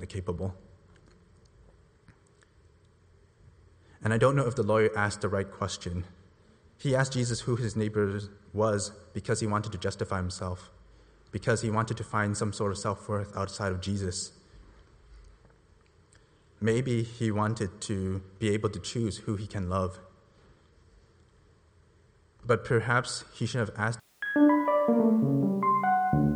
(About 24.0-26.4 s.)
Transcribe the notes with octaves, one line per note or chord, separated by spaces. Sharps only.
G#6
D4
B5
D5
A#3
A3
C#3
G3
C6
F#5
D2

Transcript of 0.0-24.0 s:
the capable. And I don't know if the lawyer asked the right question He asked Jesus who his neighbor was because he wanted to justify himself, because he wanted to find some sort of self worth outside of Jesus. Maybe he wanted to be able to choose who he can love. But perhaps he should have asked